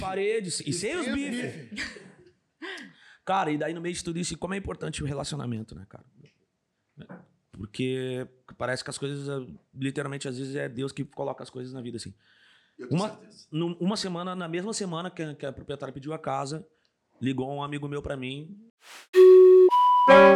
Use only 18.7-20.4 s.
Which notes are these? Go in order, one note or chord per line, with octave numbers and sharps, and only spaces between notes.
F#4
B5
G3 C#4